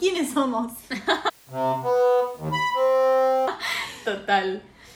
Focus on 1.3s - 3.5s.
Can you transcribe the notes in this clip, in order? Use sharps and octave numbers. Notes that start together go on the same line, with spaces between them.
C3
B3
D#2
B5
C4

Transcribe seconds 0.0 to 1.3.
¿Quiénes somos?